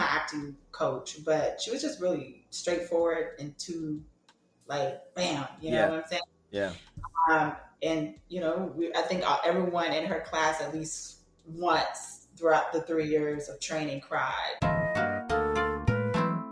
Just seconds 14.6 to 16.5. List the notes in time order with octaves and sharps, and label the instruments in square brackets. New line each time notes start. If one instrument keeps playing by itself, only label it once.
[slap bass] D1 G1 E3 [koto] F3 A3 E4 [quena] D#5
[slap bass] G2 [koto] A#3 F#4
[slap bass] D2 [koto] A#3 D#5 [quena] A4
[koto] F4 D5
[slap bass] A2 G#3 [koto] A#4 [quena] B4
[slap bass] E3 F#3 G#3 [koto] A3 C4 E4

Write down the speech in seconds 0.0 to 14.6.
acting coach, but she was just really straightforward and too like bam. You know yeah. what I'm saying? Yeah. Um, and you know, we, I think everyone in her class at least once throughout the three years of training cried